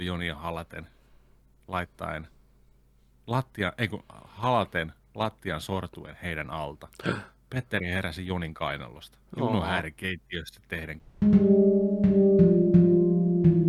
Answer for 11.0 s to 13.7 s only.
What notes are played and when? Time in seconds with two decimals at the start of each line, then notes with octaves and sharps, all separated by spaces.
11.22 G#3
11.33 G3
12.04 G3
12.39 F3
12.74 F3
13.44 E3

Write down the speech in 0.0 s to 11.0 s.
Jonia halaten, laittaen lattia, ei kun halaten lattian sortuen heidän alta. Petteri heräsi Jonin kainalosta. Juno Oo. hääri keittiöstä tehden